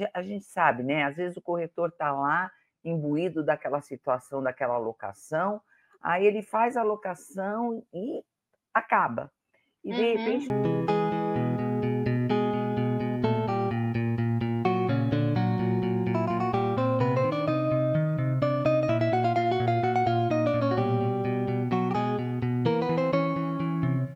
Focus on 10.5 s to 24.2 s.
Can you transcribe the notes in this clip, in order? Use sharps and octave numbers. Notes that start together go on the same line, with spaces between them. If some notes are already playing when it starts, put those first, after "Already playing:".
Already playing: C3 G#3 G#4
E3
E3 G#3 G#4
E3
B2
B2
B2
B2
B2 G#3 G#4
B2
B2
B2
A#2 A3 A4
A#2 G3 G4
A#2
A#2
A#2
A#2
A#2 F#3 F#4
A#2 C#3 C#4
A#2 D3 D4
A#2 F#3 F#4
A#2
A#2
A#2
E4
A#2 F4
F#4
A#2 G3 G4
A#2 C4 C5
C3 B3 B4
C4 C5
D#3
D4 D5
C3 D#4 D#5
C3
D#3
C3
C3 D4 D5
C3 D#4 D#5
D#5
A#2 E4 E5
E4 E5
A#2 F#4 F#5
F4 F5
A#2 F4 F5
F#4 F#5
A#2
F4 F5
A#2 F#4 F#5
F#5
A#2 F4 F5
A#2 D#4 D#5
D4 D5
A#2
C#4 C#5
F#4
B2 G3 G4
B2
B2
B2
B2 F#3 F#4
G4
B2 G#3 G#4
B2
B2
E3 A#3 A#4
B3 B4
E3
C4 C5
E3 C#4 C#5
E3
E3
C3